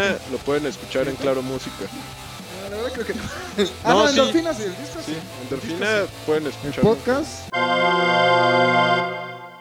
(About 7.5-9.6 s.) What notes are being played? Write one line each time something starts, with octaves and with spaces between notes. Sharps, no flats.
B2 F3 F5 C6 G6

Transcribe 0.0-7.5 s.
Música. lo pueden escuchar en Claro Música. La verdad creo que no. ah, No, no, sí. el disco Sí, sí. Endorfina pueden escuchar. podcast